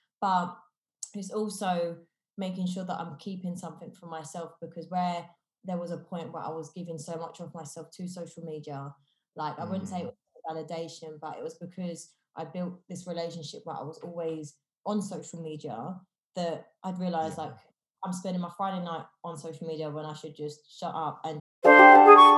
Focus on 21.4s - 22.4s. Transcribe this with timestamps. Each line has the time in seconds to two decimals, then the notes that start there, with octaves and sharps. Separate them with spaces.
21.64 D4 A4 C5 F5
21.79 G4
21.92 F#5 A5
22.05 G#4
22.17 C#6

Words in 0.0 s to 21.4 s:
but it's also making sure that I'm keeping something for myself because where there was a point where I was giving so much of myself to social media, like I wouldn't say it mm. was validation, but it was because I built this relationship where I was always on social media that I'd realized yeah. like I'm spending my Friday night on social media when I should just shut up and